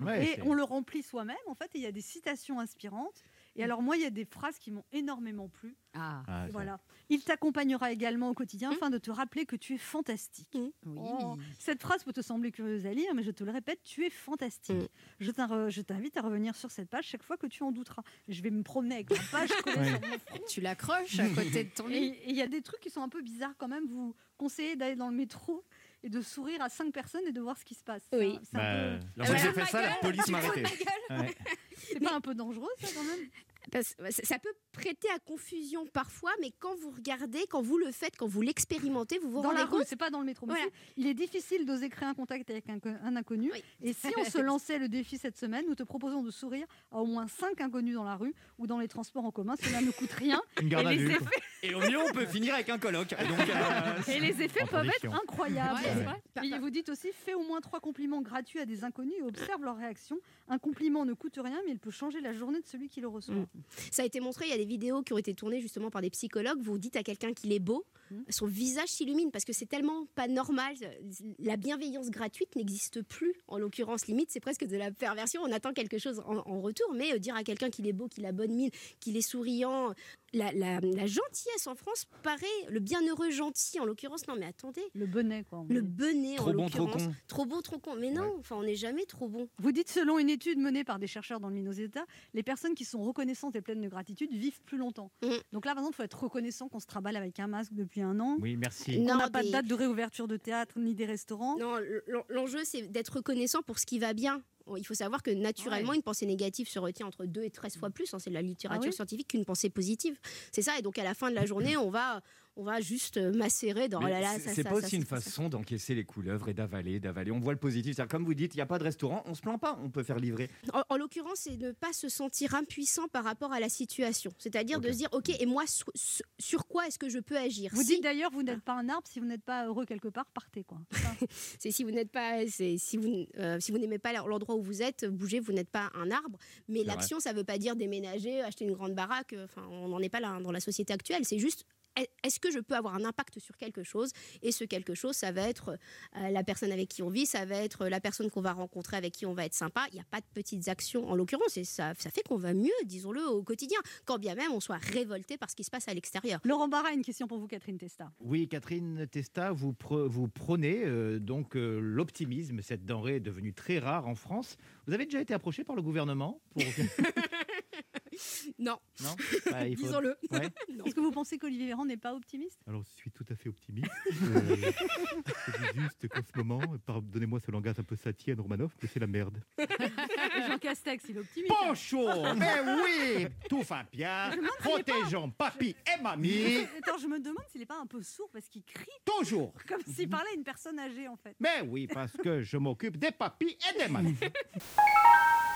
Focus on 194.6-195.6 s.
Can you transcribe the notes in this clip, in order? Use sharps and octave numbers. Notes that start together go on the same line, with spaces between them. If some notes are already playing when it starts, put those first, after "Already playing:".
G#5
C#7
E6
A#5
G6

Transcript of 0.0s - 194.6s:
Ouais, et on le remplit soi-même, en fait, et il y a des citations inspirantes. Et alors, moi, il y a des phrases qui m'ont énormément plu. Ah, Ah, voilà. Il t'accompagnera également au quotidien Mmh. afin de te rappeler que tu es fantastique. oui. Oh, cette phrase peut te sembler curieuse à lire, mais je te le répète, tu es fantastique. Mm. Je t'in- Je t'invite à revenir sur cette page chaque fois que tu en douteras. Je vais me promener avec la page front. Tu l'accroches à côté de ton lit. Il y a des trucs qui sont un peu bizarres quand même. Vous conseillez d'aller dans le métro et de sourire à cinq personnes et de voir ce qui se passe. Oui. un Bah, peu- La fois que Ouais. j'ai fait ça, la police m'a arrêté. ouais. c'est pas un peu dangereux ça quand même? Parce- ça ça peut prêter à confusion parfois, mais quand vous regardez, quand vous le faites, quand vous l'expérimentez, vous vous Dans rendez la compte. c'est pas dans le métro. Voilà. il est difficile d'oser créer un contact avec un, un inconnu. Oui. Et si on se lançait le défi cette semaine, nous te proposons de sourire à au moins cinq inconnus dans la rue ou dans les transports en commun. Cela ne coûte rien. Une garde à et, les effets, Et au mieux, on peut finir avec un colloque. Donc, euh, et les effets En peuvent être incroyables. Ouais, vrai. Et vous dites aussi, fais au moins trois compliments gratuits à des inconnus et observe leur réaction. Un compliment ne coûte rien, mais il peut changer la journée de celui qui le reçoit. Mm. Ça a été montré, il y a des vidéos qui ont été tournées justement par des psychologues. Vous dites à quelqu'un qu'il est beau, Mhm. son visage s'illumine parce que c'est tellement pas normal. La bienveillance gratuite n'existe plus. En l'occurrence, limite, c'est presque de la perversion. On attend quelque chose en, en retour, mais euh, dire à quelqu'un qu'il est beau, qu'il a bonne mine, qu'il est souriant, la, la- la gentillesse en France paraît le bienheureux gentil. En l'occurrence, non, mais attendez. Le bonnet, quoi. Le benet, en Trop bon, trop l'occurrence. con. Trop beau, trop con. Mais non, enfin, on n'est jamais trop bon. Vous dites, selon une étude menée par des chercheurs dans le Minnesota, les personnes qui sont reconnaissantes et pleines de gratitude vivent plus longtemps. Mhm. Donc là, par exemple, il faut être reconnaissant qu'on se traballe avec un masque depuis un an. Oui, merci. On n'a pas de date de réouverture de théâtre ni des restaurants. Non, l'en- l'enjeu, c'est d'être reconnaissant pour ce qui va bien. Bon, Il faut savoir que naturellement, une pensée négative se retient entre 2 et 13 fois plus. hein, c'est de la littérature Ah oui scientifique qu'une pensée positive. C'est ça. Et donc, à la fin de la journée, on va, on va juste euh, macérer dans. Mais oh c'est- ça, c'est ça, pas ça, aussi une ça, ça. façon d'encaisser les couleuvres et d'avaler, d'avaler. On voit le positif. C'est-à-dire, Comme vous dites, il n'y a pas de restaurant, on se plaint pas, on peut faire livrer. En, en l'occurrence, c'est ne pas se sentir impuissant par rapport à la situation. C'est-à-dire de se dire, ok, et moi, sur, sur quoi est-ce que je peux agir? Vous Si- dites d'ailleurs, vous n'êtes pas un arbre, si vous n'êtes pas heureux quelque part, partez quoi. C'est si vous n'êtes pas, c'est si vous euh, si vous n'aimez pas l'endroit où vous êtes, bougez, vous n'êtes pas un arbre. Mais C'est l'action, ça veut pas dire déménager, acheter une grande baraque. euh, Enfin, on n'en est pas là hein, dans la société actuelle. C'est juste est-ce que je peux avoir un impact sur quelque chose Et ce quelque chose, ça va être euh, la personne avec qui on vit, ça va être la personne qu'on va rencontrer, avec qui on va être sympa. Il n'y a pas de petites actions en l'occurrence, et ça, ça fait qu'on va mieux, disons-le, au quotidien, quand bien même on soit révolté par ce qui se passe à l'extérieur. Laurent Barra, une question pour vous, Catherine Testa. Oui, Catherine Testa, vous, pre- vous prônez euh, donc euh, l'optimisme. Cette denrée est devenue très rare en France. Vous avez déjà été approché par le gouvernement pour... Non, Non Bah, il faut- disons-le. Ouais. Est-ce que vous pensez qu'Olivier Véran n'est pas optimiste? Alors, je suis tout à fait optimiste. Euh, je dis juste qu'en ce moment, pardonnez-moi ce langage un peu satien, Romanov, mais c'est la merde. Jean Castex, il est optimiste. Bonjour Mais oui Tout va bien Protégeons papy et mamie Attends, je me demande s'il n'est pas un peu sourd parce qu'il crie Toujours comme s'il parlait à une personne âgée en fait. Mais oui, parce que je m'occupe des papis et des mamies.